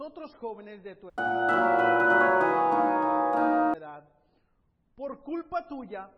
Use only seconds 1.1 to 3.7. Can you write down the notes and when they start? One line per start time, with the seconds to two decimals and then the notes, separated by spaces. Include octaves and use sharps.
1.18 A#2 F#5
1.49 F#3 A#3 E4 E5
1.79 A#2 B4
2.00 B4
2.10 F#3 A#3 E4
2.20 C#5
2.40 E3 D#5
2.71 A#3 D#4
3.02 E3
3.33 A#3 D#4